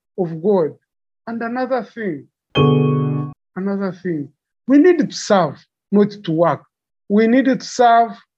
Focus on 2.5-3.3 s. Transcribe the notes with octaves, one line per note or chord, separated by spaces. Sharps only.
B2 D3 G#4 C#6 D#7 G7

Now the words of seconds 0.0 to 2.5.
of God. And another thing,